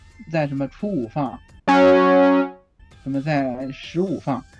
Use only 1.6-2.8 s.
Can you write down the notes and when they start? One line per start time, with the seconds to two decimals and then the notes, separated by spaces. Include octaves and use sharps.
1.68 F#3 C#4